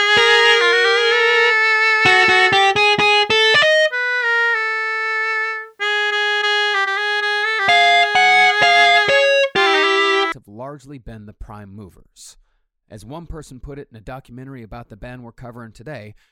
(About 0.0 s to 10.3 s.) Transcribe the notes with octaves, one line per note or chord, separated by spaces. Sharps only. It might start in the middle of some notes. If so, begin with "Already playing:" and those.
Already playing: G#4
A#4
F4
F#4
G4
G#4
A4
F#4
F#4
G4
G#4
G#4
A4
D5
D#5
B4
A#4
A4
G#4
G#4
G#4
G4
G4
G#4
G#4
A4
G4
G#4 F5
F#5
F5
C#5
F4 G4
E4
D#4
E4